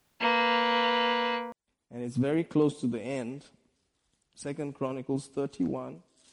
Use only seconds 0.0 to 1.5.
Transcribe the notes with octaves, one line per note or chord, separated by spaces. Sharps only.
A#3 B4